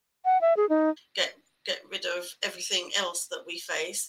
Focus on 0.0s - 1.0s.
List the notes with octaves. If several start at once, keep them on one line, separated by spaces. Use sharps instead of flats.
F#5
E5
G#4
D#4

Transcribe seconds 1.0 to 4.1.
get get rid of everything else that we face.